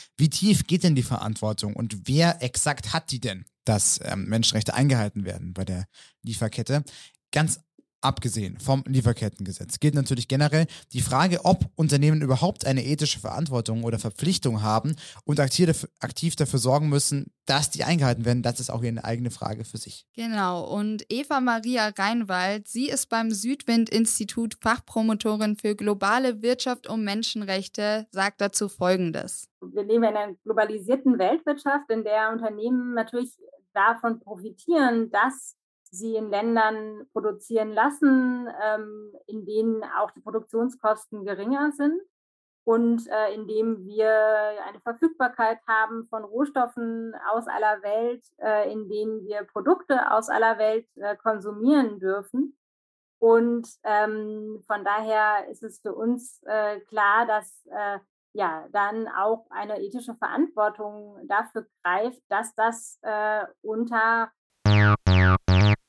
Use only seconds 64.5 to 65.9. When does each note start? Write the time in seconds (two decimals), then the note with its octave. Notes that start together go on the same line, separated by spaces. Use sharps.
64.66 G#2
65.07 F#2
65.48 F#2
65.61 G#2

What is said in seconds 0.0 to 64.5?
wie tief geht denn die Verantwortung und wer exakt hat die denn, dass ähm, Menschenrechte eingehalten werden bei der Lieferkette. Ganz Abgesehen vom Lieferkettengesetz gilt natürlich generell die Frage, ob Unternehmen überhaupt eine ethische Verantwortung oder Verpflichtung haben und aktiv dafür sorgen müssen, dass die eingehalten werden. Das ist auch eine eigene Frage für sich. Genau. Und Eva Maria Reinwald, sie ist beim Südwind-Institut Fachpromotorin für globale Wirtschaft und Menschenrechte, sagt dazu Folgendes. Wir leben in einer globalisierten Weltwirtschaft, in der Unternehmen natürlich davon profitieren, dass sie in Ländern produzieren lassen, ähm, in denen auch die Produktionskosten geringer sind und äh, indem wir eine Verfügbarkeit haben von Rohstoffen aus aller Welt, äh, in denen wir Produkte aus aller Welt äh, konsumieren dürfen. Und ähm, von daher ist es für uns äh, klar, dass äh, ja dann auch eine ethische Verantwortung dafür greift, dass das äh, unter